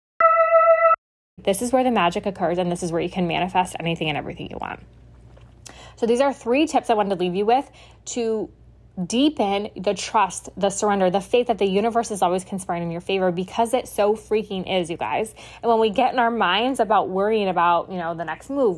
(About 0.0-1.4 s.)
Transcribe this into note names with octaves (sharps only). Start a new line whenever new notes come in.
E5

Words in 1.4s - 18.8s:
This is where the magic occurs and this is where you can manifest anything and everything you want. So these are three tips I wanted to leave you with to deepen the trust, the surrender, the faith that the universe is always conspiring in your favor because it so freaking is, you guys. And when we get in our minds about worrying about, you know, the next move,